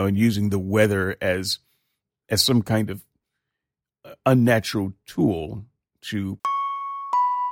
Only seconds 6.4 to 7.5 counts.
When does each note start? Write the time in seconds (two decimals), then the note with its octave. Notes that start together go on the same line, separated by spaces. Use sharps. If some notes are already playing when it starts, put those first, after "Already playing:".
6.45 C#6
7.13 B5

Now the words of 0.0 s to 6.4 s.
and using the weather as as some kind of unnatural tool to